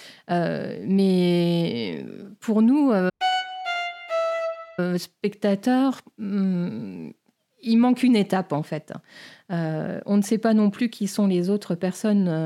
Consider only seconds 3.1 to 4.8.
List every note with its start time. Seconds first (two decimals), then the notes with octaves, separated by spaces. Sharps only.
3.21 F#5
3.66 F5
4.10 E5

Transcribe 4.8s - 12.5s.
spectateurs, hmm, il manque une étape en fait. on ne sait pas non plus qui sont les autres personnes